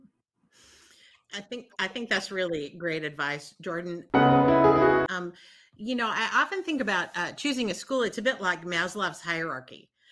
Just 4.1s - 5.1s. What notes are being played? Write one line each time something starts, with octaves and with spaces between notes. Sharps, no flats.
C#3 G#3 B3 F#5
B4
E4
G#4
E4
F#4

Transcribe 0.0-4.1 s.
I think I think that's really great advice, Jordan.